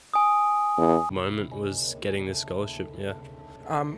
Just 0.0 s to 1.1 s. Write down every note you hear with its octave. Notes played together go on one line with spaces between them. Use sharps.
G#5 D#6
E2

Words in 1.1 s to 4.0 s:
moment was getting this scholarship. Yeah. Um,